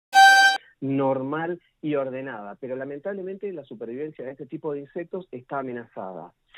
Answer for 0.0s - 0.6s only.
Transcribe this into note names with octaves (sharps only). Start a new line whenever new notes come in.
G5